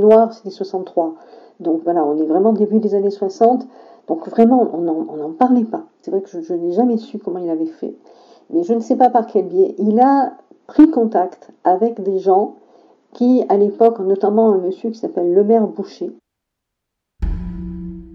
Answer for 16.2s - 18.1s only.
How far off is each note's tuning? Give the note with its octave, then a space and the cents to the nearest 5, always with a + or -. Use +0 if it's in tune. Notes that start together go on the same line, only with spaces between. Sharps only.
F3 +30 E4 +0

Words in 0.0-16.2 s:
noire c'était 63. Donc voilà, on est vraiment début des années 60. Donc vraiment, on n'en parlait pas. C'est vrai que je, je n'ai jamais su comment il avait fait. Mais je ne sais pas par quel biais. Il a pris contact avec des gens qui, à l'époque, notamment un monsieur qui s'appelle Le Maire Boucher.